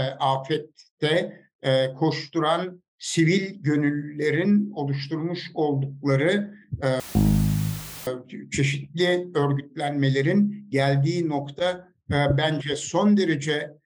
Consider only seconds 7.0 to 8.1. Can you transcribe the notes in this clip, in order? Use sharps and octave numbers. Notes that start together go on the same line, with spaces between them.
G#1